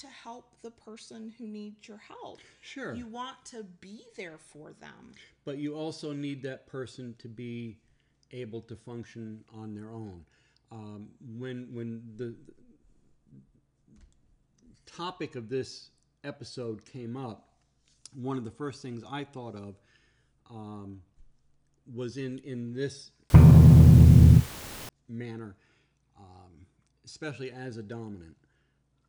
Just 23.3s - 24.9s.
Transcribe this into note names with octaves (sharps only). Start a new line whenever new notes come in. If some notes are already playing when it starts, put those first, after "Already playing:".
D#1 E2 C3 D#3